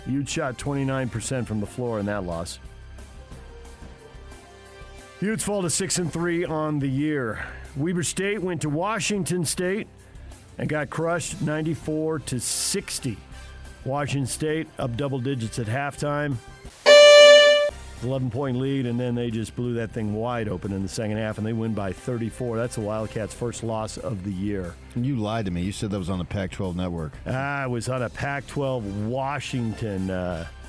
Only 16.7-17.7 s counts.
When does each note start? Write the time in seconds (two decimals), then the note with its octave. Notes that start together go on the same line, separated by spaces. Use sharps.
16.86 D5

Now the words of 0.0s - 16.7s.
Ute shot 29% from the floor in that loss. Utes fall to 6 and 3 on the year. Weber State went to Washington State and got crushed 94 to 60. Washington State up double digits at halftime.